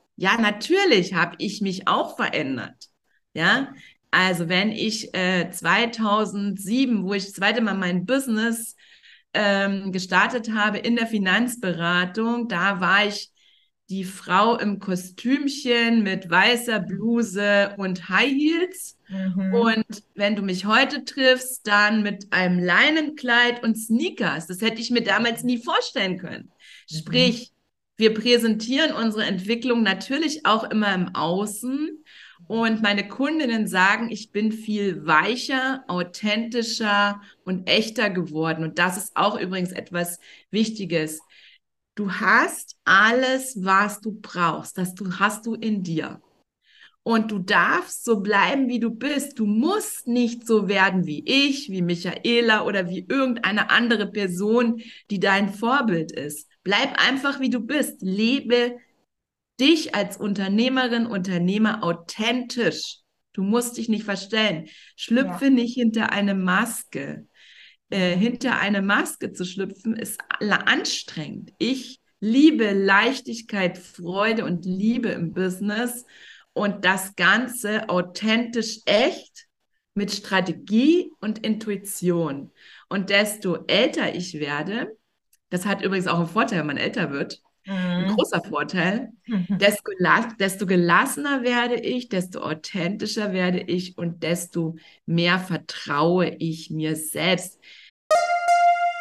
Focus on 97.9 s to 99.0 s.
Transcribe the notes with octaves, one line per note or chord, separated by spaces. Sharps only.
D#5
F5
F5